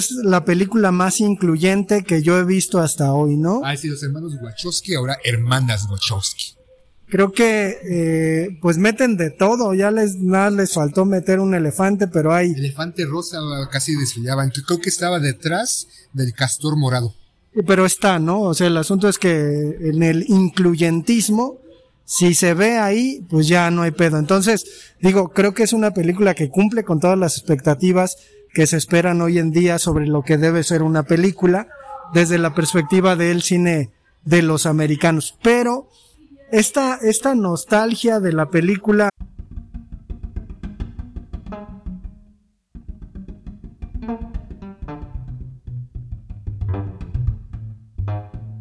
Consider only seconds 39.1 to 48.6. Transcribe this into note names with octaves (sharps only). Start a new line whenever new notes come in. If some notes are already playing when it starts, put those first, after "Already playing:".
G3
A#3
B3
A#3
A#3
A3
A#3
A#3
A3
G#3
G#3
A#3
B3
A#3
A3
G3
G#3
G3
F#3
G#3
A#3
G#3
G#3
G3
G#3
G#3
A#3
A#3
B3
A3
A#3
A3
G#3
G#3
G3
C#3
D3
C#3
C3
B2
C3
B2
A#2
A2
G#2
G#2
G#2
F#2
G2
F#2
F2
B2
A2
A2
G2
G#2
A2